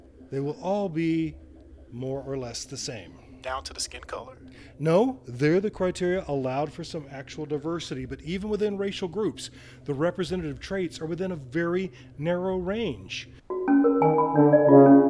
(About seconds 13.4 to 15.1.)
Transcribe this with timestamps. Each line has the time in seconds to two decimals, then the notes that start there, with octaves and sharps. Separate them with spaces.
13.50 F#4
13.68 C#4
13.84 A#4
14.01 D#3 G#5
14.18 B5
14.35 D3 D4
14.53 D5
14.68 C#3 F4
14.86 C#4